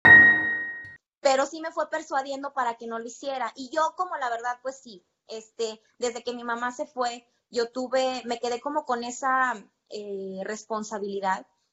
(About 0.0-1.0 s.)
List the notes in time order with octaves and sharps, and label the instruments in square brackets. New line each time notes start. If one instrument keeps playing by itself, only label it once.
[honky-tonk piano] A#6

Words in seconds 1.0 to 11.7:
pero sí me fue persuadiendo para que no lo hiciera. Y yo, como la verdad, pues sí, este, desde que mi mamá se fue, yo tuve, me quedé como con esa eh, responsabilidad,